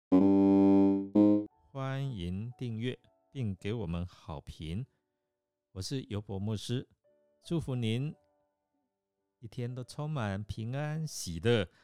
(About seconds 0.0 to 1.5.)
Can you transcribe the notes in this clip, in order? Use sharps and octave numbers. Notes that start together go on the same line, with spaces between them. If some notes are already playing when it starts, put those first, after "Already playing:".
F#2
G2
G#2